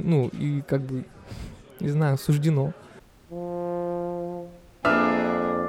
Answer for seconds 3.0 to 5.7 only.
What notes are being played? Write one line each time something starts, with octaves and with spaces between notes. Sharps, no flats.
F3
F2 A#3 D4 G#4 B4 E5 F6